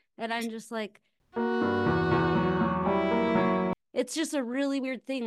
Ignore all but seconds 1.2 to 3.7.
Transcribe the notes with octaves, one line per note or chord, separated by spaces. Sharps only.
A#3 F#4
G2
E2
E2
F#3
F#3
G3 E4
A#3
F#3